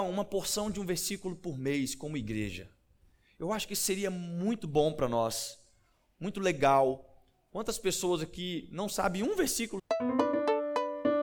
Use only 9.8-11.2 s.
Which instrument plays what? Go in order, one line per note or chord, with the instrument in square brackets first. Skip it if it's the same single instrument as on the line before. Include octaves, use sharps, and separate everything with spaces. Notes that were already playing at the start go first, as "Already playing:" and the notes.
[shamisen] E5
[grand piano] B3
C4
[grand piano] D4 [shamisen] B4
[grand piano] D4
[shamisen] A4
B4
[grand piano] D4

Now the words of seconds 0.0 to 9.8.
uma porção de um versículo por mês como igreja. Eu acho que seria muito bom para nós, muito legal. Quantas pessoas aqui não sabem um versículo